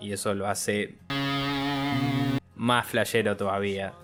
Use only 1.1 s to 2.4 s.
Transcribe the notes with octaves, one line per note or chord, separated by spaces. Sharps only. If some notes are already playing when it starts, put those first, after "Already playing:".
Already playing: C#3
B2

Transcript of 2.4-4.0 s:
más flashero todavía.